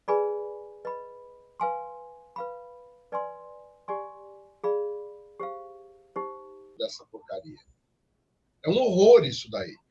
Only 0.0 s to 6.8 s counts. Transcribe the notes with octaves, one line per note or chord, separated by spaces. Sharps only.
G#4 B4 D5 G#5 B5
B4 D#5 B5
B4 F5 G#5 C6
B4 F5 B5
B4 D5 G#5 C6
G4 D5 G#5 C6
G#4 D5 F5 B5
G4 C5 F5
D#4 G4 C5